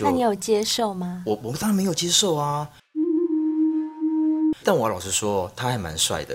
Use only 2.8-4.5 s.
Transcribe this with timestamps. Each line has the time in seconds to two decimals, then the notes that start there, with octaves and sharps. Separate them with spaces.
2.95 D#4
3.03 F4
3.11 D#4
3.18 F4
3.26 D#4
3.68 D#4
4.05 D#4